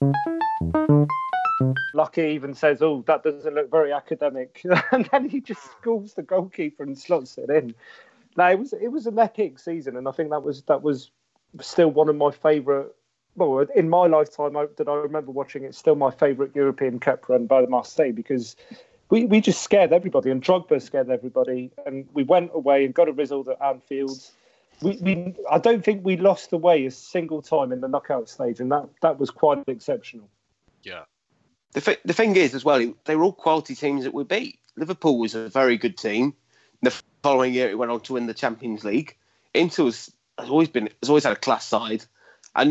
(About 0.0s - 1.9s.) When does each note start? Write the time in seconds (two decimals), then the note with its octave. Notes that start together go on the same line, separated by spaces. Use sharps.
0.02 C#3
0.14 G#5
0.26 E4
0.41 A5
0.61 E2
0.75 D#4
0.89 D3
1.10 C6
1.33 F#5
1.45 E6
1.61 C3
1.76 G6